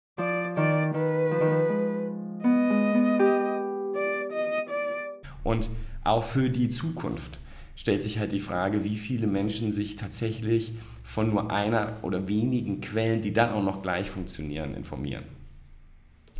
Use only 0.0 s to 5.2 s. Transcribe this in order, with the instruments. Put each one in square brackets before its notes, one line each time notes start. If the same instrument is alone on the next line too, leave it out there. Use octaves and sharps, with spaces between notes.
[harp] F3 [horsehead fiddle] D5
[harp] D#3 [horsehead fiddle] D5
[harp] D#3 [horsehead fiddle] B4
[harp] F3
D#3
F3
G#3
[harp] B3 [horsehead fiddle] D#5
[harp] G#3
B3
G4
[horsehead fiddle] D5
D#5
D5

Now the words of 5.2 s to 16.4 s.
Und auch für die Zukunft stellt sich halt die Frage, wie viele Menschen sich tatsächlich von nur einer oder wenigen Quellen, die dann auch noch gleich funktionieren, informieren